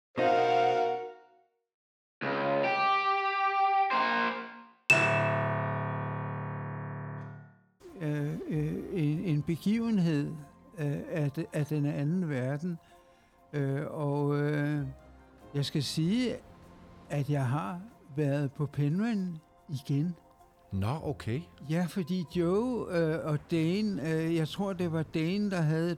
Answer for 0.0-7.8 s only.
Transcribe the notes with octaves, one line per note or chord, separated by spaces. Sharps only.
B2 D#4 F#4 A#4 C5 F5 F#5
C#2
G4
A#3 C5
D1 E4 E7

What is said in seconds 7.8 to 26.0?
øh, øh en, en begivenhed øh, af, af den anden verden. Øh, og øh, jeg skal sige, at jeg har været på Penryn igen. Nå, okay. Ja, fordi Joe øh, og Dane, øh, jeg tror det var Dane, der havde et